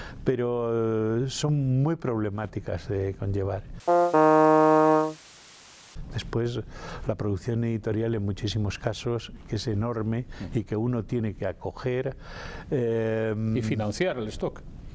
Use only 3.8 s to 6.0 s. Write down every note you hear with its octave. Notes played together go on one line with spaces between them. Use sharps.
F3
D#3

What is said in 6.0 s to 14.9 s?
Después, la producción editorial en muchísimos casos, que es enorme y que uno tiene que acoger. Eh, y financiar el stock.